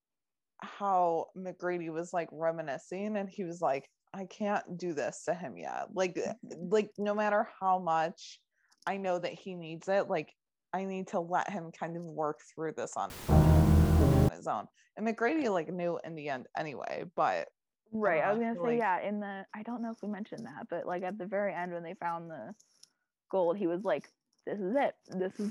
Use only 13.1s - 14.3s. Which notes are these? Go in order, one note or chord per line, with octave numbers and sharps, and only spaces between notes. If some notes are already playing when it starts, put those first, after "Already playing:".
E1 D#2 D#3
C3 D#3 G#3 C#4